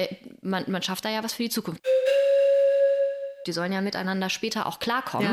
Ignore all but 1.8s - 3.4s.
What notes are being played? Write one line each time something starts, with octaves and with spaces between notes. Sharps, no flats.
C5
C#5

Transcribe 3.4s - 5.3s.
Die sollen ja miteinander später auch klarkommen.